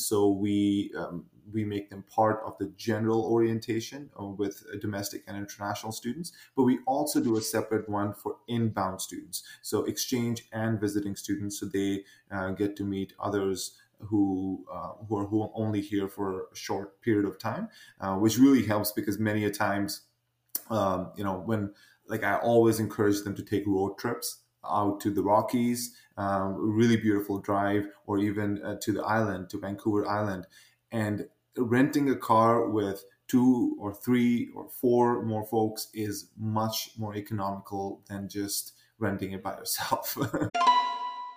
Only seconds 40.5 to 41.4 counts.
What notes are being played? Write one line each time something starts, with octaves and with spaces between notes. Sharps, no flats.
F5
C6
B5